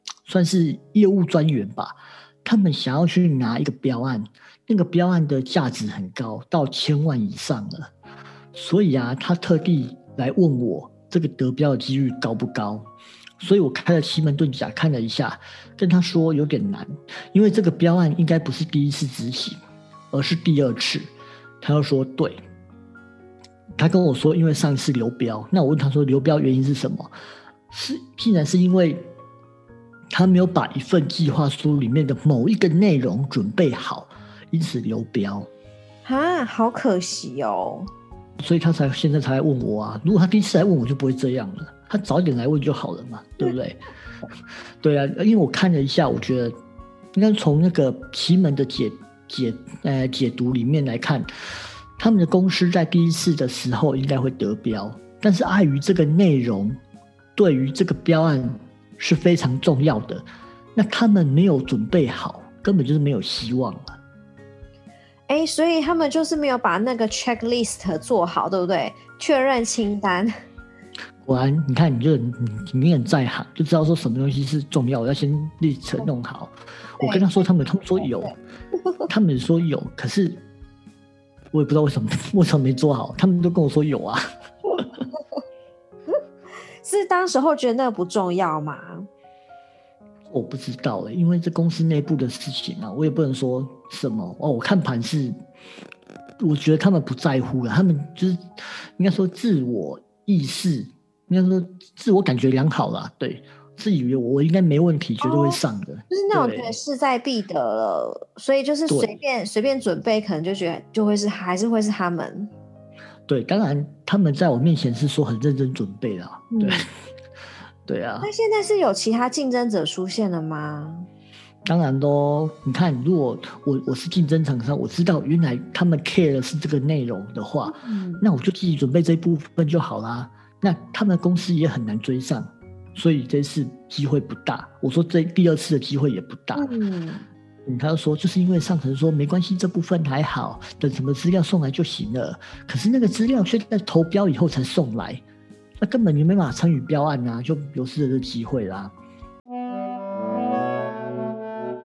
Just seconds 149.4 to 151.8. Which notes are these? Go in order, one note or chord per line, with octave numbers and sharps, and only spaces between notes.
B3
G3
G3
A2
B3
B2 C#5
A3
B2
A3
A3
B2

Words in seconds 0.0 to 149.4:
算是业务专员吧，他们想要去拿一个标案，那个标案的价值很高，到千万以上了。所以啊，他特地来问我这个得标的几率高不高？所以我开了奇门遁甲看了一下，跟他说有点难，因为这个标案应该不是第一次执行，而是第二次。他又说对。他跟我说，因为上一次流标，那我问他说流标原因是什么？是竟然是因为他没有把一份计划书里面的某一个内容准备好，因此流标。啊，好可惜哦。所以他才现在才来问我啊。如果他第一次来问我，就不会这样了。他早一点来问就好了嘛，对不对？对啊，因为我看了一下，我觉得应该从那个奇门的解解呃解读里面来看，他们的公司在第一次的时候应该会得标，但是碍于这个内容对于这个标案是非常重要的，那他们没有准备好，根本就是没有希望了。哎，所以他们就是没有把那个 checklist 做好，对不对？确认清单。果然，你看，你就你你很在行，就知道说什么东西是重要，要先立程弄好。我跟他说，他们他们说有，他们说有，可是我也不知道为什么为什么没做好，他们都跟我说有啊。是当时候觉得那个不重要吗？我不知道哎，因为这公司内部的事情啊，我也不能说什么哦。我看盘是，我觉得他们不在乎了，他们就是应该说自我意识。应该说自我感觉良好啦，对，自以为我应该没问题，绝对会上的，就是那种觉得势在必得了，所以就是随便随便准备，可能就觉得就会是还是会是他们。对，当然他们在我面前是说很认真准备的，对，对啊。那现在是有其他竞争者出现了吗？当然喽，你看，如果我我是竞争厂商，我知道原来他们 care 的是这个内容的话，那我就自己准备这一部分就好啦。那他们的公司也很难追上，所以这次机会不大。我说这第二次的机会也不大。嗯，他就说就是因为上层说没关系，这部分还好，等什么资料送来就行了。可是那个资料却在投标以后才送来，那根本就没法参与标案啊，就流失了这机会啦。